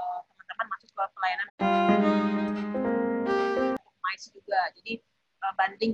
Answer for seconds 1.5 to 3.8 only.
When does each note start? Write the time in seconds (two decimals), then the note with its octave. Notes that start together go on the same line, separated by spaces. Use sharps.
1.60 G3 F4
1.89 G#3
2.02 D#4
2.74 C4
2.85 A#3
3.27 G4
3.57 C4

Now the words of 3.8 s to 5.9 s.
untuk MICE juga. Jadi uh, bundling